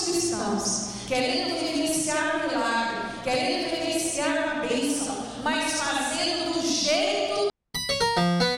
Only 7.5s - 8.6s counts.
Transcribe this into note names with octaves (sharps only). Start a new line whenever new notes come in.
B5
C#5
A#4
F3
B3